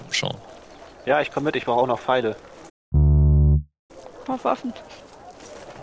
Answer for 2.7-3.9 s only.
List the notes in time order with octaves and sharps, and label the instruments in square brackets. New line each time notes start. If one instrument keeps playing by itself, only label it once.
[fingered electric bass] D2